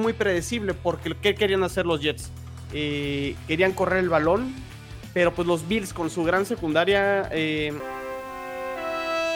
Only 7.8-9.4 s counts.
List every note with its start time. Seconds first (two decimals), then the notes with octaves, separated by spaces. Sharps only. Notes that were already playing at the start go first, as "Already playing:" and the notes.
Already playing: C4 E4 G4 C5
8.22 C4 F#4
8.75 E4 E5